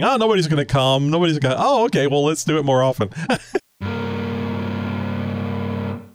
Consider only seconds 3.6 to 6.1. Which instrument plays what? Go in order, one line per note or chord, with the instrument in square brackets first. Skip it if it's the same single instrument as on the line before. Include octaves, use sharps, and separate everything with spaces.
[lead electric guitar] G2 A#3